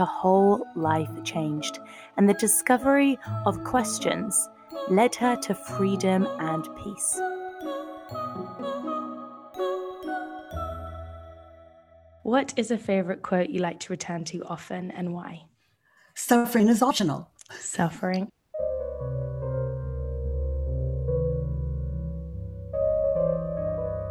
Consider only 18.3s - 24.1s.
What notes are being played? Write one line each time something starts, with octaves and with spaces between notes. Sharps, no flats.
D#5
C#2 C5 D5
B4 C#5
C3 B4 C#5
B4
C3 A#4 C5
C#2
C#2
C3
D#3 B4 C#5
C#2
E3
G2
G1 C#5 D#5
C#5
E3 C5 D5
G2 C#5 D#5
D5
B4 C#5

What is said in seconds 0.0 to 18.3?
whole life changed, and the discovery of questions led her to freedom and peace. What is a favorite quote you like to return to often and why? Suffering is optional. Suffering